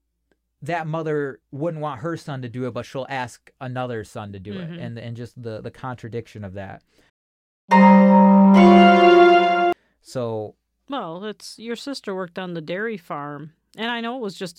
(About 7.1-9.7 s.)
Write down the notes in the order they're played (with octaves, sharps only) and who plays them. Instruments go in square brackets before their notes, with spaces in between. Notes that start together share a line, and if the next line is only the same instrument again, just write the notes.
[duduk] G3 [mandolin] C5 D#5 A#5
[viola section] F#3 F4 F5 [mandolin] C5 B5 C#6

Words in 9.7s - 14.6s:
So Well, it's your sister worked on the dairy farm, and I know it was just